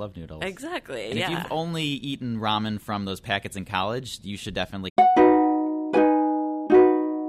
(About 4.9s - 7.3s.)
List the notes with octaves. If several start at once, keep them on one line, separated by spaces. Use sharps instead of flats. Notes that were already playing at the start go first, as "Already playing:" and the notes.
F#5
D#4 F#4 B4
D#4 F#4 B4 G#5
D#4 F#4 B4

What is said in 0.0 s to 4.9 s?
love noodles. exactly. And yeah. if you've only eaten ramen from those packets in college, you should definitely